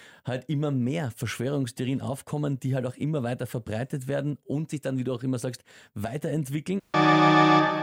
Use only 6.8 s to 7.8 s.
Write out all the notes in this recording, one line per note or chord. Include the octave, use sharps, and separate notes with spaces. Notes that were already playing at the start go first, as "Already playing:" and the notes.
D#3 F#3 D5 G#5 A5